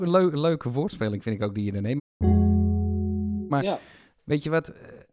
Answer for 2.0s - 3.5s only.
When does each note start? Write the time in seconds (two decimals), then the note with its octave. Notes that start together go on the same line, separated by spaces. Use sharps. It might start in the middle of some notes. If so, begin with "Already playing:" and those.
2.21 F2 G#3 F#4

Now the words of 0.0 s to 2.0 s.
een leu- leuke woordspeling, vind ik ook, die je er neemt.